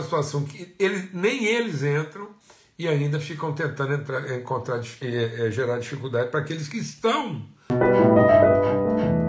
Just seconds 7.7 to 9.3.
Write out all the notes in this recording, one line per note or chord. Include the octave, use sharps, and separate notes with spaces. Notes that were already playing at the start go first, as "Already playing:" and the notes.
Already playing: B2
G3 B4
A2
G2 D#5
G2 E5
B4 D#5
G3
G2
A3
E2